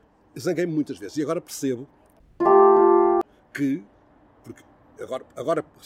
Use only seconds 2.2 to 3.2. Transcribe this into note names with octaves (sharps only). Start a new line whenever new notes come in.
F4
A3 G4
F4